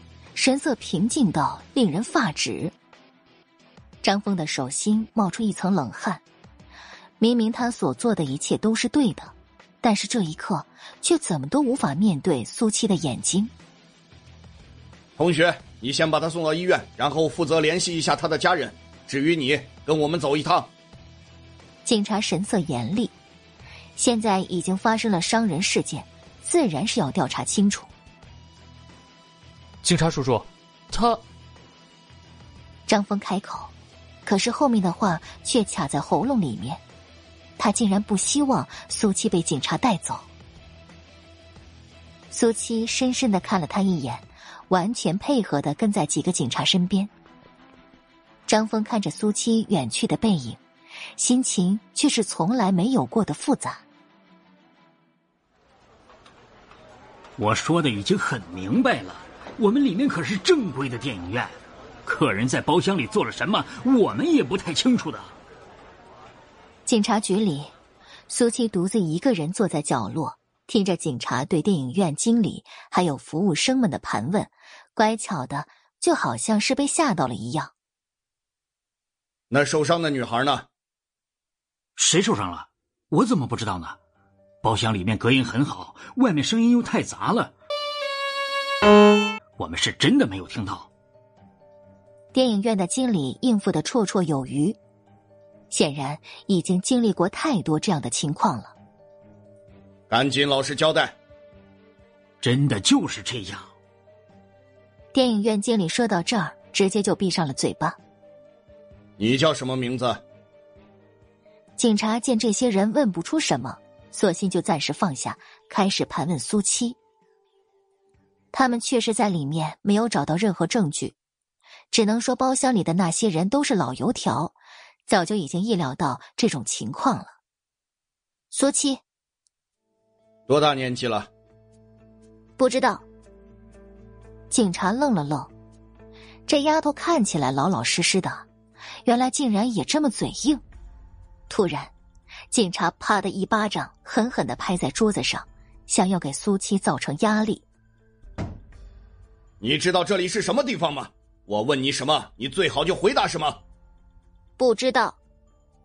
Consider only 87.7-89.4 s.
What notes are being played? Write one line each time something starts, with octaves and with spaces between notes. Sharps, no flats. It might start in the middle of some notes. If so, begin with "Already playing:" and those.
Already playing: D5
C#5
G#3 A4